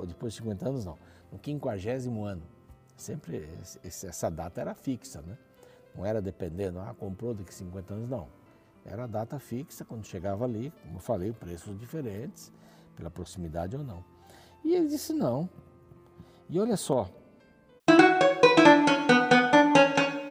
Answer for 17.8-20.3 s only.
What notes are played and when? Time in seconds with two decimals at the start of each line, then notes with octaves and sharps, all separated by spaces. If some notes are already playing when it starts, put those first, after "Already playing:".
17.88 E4
17.99 F#4
18.21 C#5
18.43 B4
18.57 E4
18.65 D4
18.87 C#4
19.09 B3
19.31 B3
19.53 D4
19.75 C#4
19.97 C#4